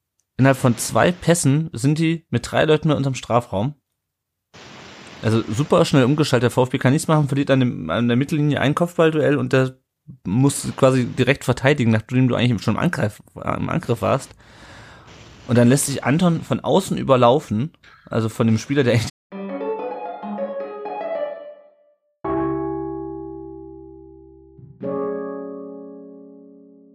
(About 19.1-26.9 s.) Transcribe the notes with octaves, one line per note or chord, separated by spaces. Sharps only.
G3
C#4
A4
B4
G#5
F5
G#3
C#5
G#4
G#5
E5
D5
C#2 E4 G4 G#5 C#6
F#3 A3 C#4 G#4 C#5 D5